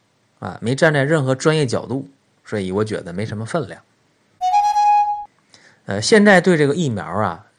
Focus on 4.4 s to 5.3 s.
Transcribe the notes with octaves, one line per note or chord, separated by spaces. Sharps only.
F#5
G#5
G#5
G#5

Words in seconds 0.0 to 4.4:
啊，没站在任何专业角度，所以我觉得没什么分量。